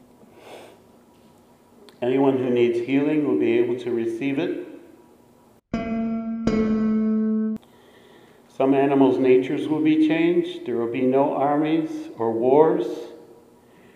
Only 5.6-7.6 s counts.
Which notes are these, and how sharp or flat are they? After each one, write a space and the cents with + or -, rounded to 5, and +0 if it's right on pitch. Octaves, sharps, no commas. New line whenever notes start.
A3 +45
A3 -15